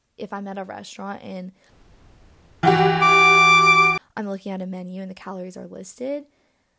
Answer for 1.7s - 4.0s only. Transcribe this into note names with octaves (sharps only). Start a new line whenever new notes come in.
E3 F#4 G4
D6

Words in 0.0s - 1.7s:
if I'm at a restaurant and